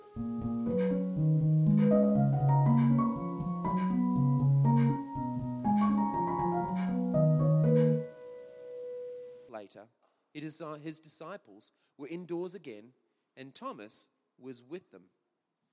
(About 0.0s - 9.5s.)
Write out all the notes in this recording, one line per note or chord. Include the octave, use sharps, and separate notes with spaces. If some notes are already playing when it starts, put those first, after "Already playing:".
Already playing: G#4
A#2
A#2
F#3 B4
C#4
D#3
D#3
G#3
B4
C#4 D#5
D#5
C#3 F5
F#5
C#3
A#5
A#3 B5
C#4
C#6
F3
F3
F#3 B5
B3
C#3
C#3
A#3 A#5
C#4
B2
B2
G#3 G#5
C#6
C#4
A#5
F3 A#5
B5
F3 G#5
F5
F#3
B3
D#3 D#5
D#3 C#5
A#3 B4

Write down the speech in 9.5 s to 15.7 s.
later, uh, his disciples were indoors again, and Thomas was with them.